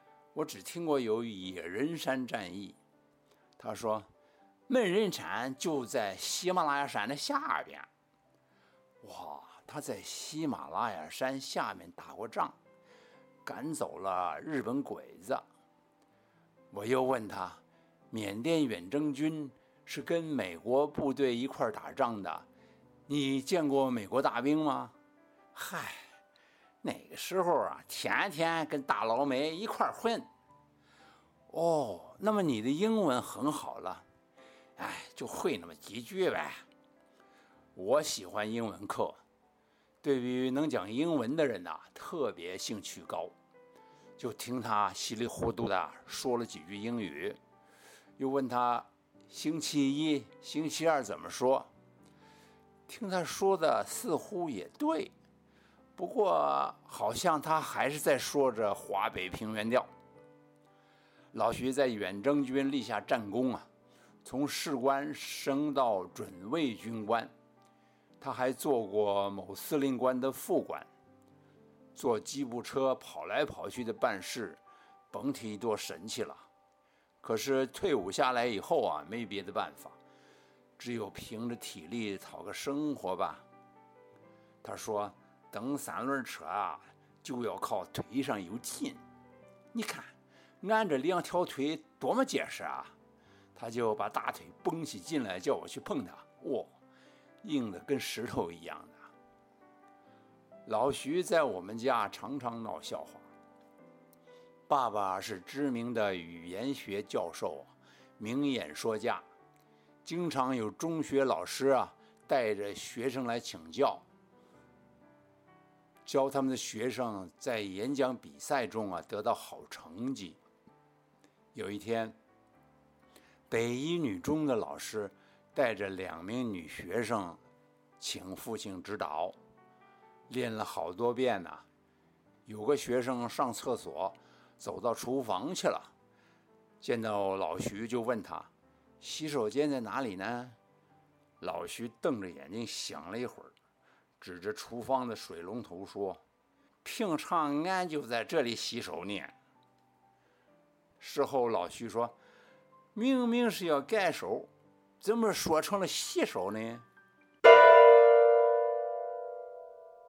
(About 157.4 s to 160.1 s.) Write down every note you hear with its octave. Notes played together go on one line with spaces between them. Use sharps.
A#4 B4 D5 E5 F5 B5